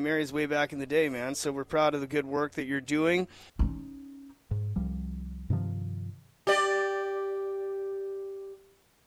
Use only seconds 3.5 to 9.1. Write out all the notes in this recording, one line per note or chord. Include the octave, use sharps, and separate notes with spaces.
C#4 D#4
G#2
C2 F3 G3
G2 C3 D#3 F3
G4 D5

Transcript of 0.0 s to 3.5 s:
Mary's way back in the day, man. So we're proud of the good work that you're doing.